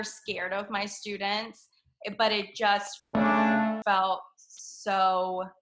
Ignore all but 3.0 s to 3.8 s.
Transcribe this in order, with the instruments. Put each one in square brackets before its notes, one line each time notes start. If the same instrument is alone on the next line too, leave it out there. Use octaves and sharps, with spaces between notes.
[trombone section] C#3 D4 [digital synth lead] A3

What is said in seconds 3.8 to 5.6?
felt so,